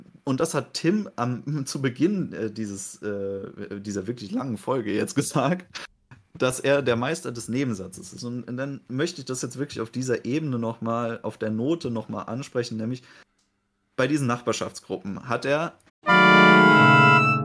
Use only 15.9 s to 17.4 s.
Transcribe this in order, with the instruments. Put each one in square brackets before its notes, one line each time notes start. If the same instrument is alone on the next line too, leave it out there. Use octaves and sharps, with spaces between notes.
[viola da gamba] D#3 G#3 A3 [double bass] F#3 [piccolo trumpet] D5 [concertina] F5 B5
[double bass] A#2 C#3 [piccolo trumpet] E6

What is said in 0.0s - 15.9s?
und das hat Tim am, zu Beginn äh, dieses, äh, dieser wirklich langen Folge jetzt gesagt, dass er der Meister des Nebensatzes ist. Und, dann möchte ich das jetzt wirklich auf dieser Ebene nochmal, auf der Note nochmal ansprechen, nämlich bei diesen Nachbarschaftsgruppen hat er